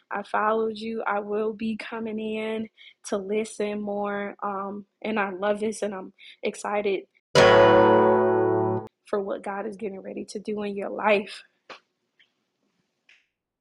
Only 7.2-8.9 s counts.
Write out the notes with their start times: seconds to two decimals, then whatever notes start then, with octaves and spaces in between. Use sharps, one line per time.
7.35 A2 F#3 B4